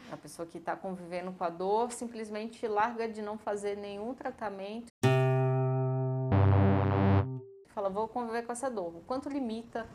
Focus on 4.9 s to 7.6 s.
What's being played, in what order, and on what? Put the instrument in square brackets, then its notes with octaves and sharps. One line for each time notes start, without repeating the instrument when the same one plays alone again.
[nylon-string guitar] C3
[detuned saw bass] G2